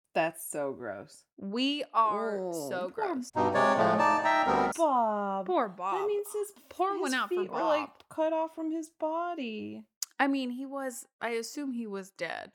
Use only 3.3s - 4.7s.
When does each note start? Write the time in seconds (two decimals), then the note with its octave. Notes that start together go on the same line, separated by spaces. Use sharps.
3.36 G2 B2 D#4
3.54 C3 G#3 C#5 D5
3.77 A2 F3 G#3 A3
3.99 D#4 D5 A5
4.25 D#4 E5 G5 A#5
4.47 D2 G3 B3 C4 A#4